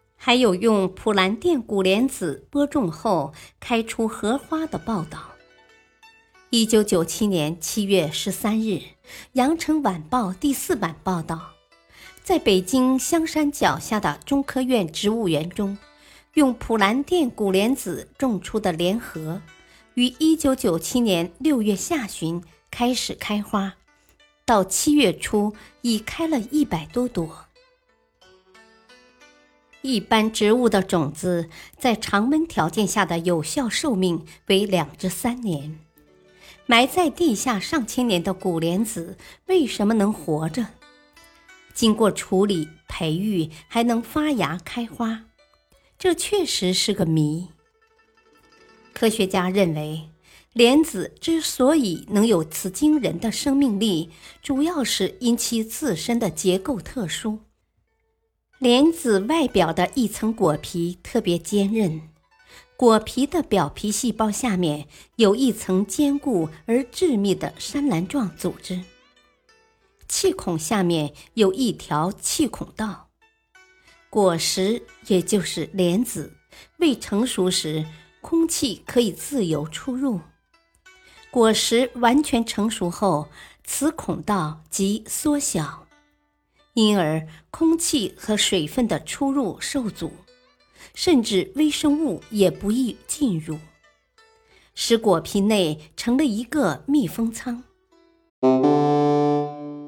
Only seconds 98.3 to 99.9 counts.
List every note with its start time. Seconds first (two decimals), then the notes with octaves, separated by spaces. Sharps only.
98.43 C3
98.63 D3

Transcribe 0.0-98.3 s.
还有用普兰店古莲子播种后开出荷花的报道。一九九七年七月十三日，《羊城晚报》第四版报道，在北京香山脚下的中科院植物园中，用普兰店古莲子种出的莲荷，于一九九七年六月下旬开始开花，到七月初已开了一百多朵。一般植物的种子在常温条件下的有效寿命为两至三年。埋在地下上千年的古莲子为什么能活着？经过处理、培育还能发芽开花，这确实是个谜。科学家认为，莲子之所以能有此惊人的生命力，主要是因其自身的结构特殊。莲子外表的一层果皮特别坚韧。果皮的表皮细胞下面有一层坚固而致密的栅栏状组织，气孔下面有一条气孔道。果实也就是莲子未成熟时，空气可以自由出入；果实完全成熟后，此孔道即缩小，因而空气和水分的出入受阻。甚至微生物也不易进入，使果皮内成了一个密封舱。